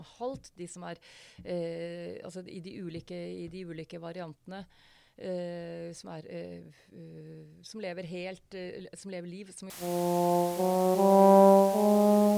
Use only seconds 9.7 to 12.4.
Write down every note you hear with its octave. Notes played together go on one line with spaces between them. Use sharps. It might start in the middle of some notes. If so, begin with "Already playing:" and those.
F3
F#3
G3
G#3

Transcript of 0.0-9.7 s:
er halvt, de som er eh, altså i, de ulike, i de ulike variantene. Eh, som, er, eh, eh, som lever helt Som lever liv. Som